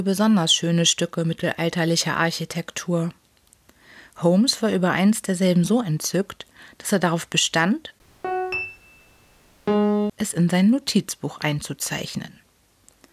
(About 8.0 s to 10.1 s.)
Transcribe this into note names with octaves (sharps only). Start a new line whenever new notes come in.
F#4
E7
G#3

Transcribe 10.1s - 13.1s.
es in sein Notizbuch einzuzeichnen.